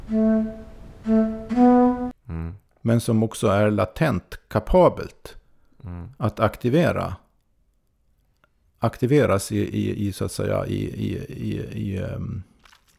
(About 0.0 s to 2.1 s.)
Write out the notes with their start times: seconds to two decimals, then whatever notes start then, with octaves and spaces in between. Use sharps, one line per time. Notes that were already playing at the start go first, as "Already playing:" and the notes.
0.09 A3
1.05 A3
1.50 A3
1.55 B3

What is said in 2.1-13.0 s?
mm, Men som också är latent kapabelt mm. att aktivera aktiveras i, i, i så att säga i, i, i, i um,